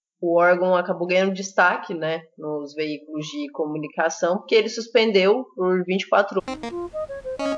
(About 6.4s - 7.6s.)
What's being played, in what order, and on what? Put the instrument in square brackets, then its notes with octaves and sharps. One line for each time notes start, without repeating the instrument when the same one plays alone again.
[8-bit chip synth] C4 [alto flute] D#4
[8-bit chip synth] A#3
[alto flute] F4
D#5
C#5
C5
[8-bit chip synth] C#4 [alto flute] D#5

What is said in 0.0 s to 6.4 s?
o órgão acabou ganhando destaque né, nos veículos de comunicação, porque ele suspendeu por 24